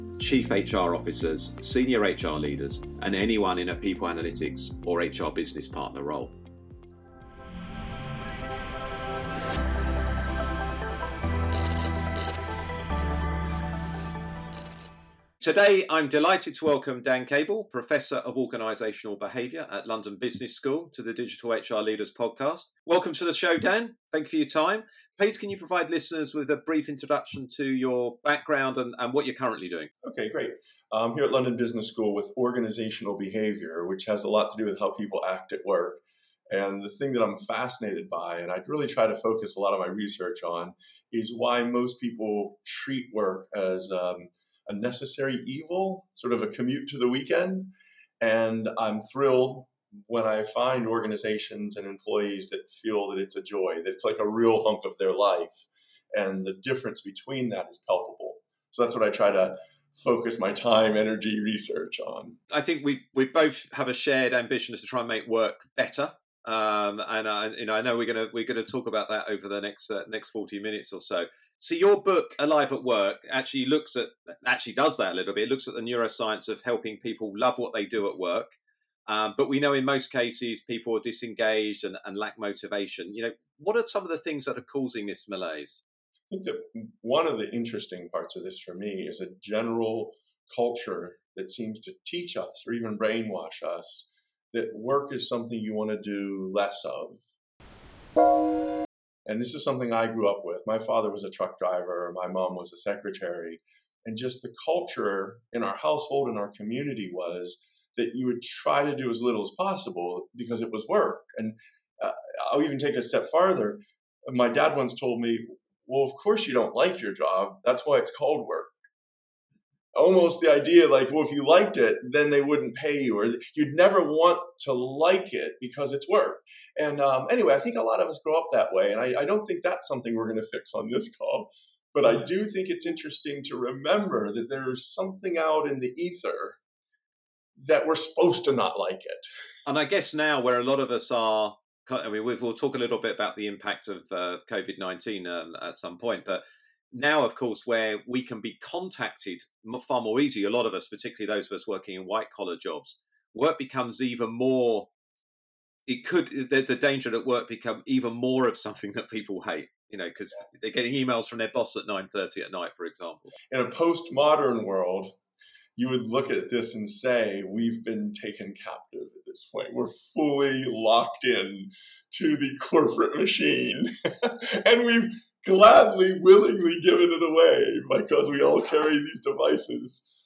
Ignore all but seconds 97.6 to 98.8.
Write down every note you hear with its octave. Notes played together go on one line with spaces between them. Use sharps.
D#4 B4 C#5 F5